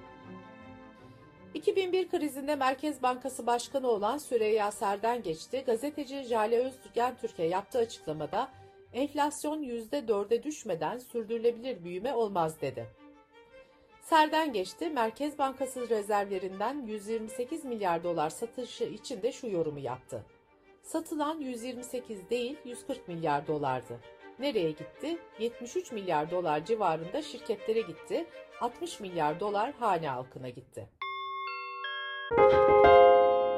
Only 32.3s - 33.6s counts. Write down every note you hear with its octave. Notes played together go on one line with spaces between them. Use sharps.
A#4
G#4 C5
G#4 C5
G#4 C5
C5 F5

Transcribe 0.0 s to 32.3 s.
2001 krizinde Merkez Bankası Başkanı olan Süreyya Serden geçti. Gazeteci Jale Özgen Türkiye yaptığı açıklamada enflasyon %4'e düşmeden sürdürülebilir büyüme olmaz dedi. Serden geçti. Merkez Bankası rezervlerinden 128 milyar dolar satışı için de şu yorumu yaptı. Satılan 128 değil 140 milyar dolardı. Nereye gitti? 73 milyar dolar civarında şirketlere gitti. 60 milyar dolar hane halkına gitti.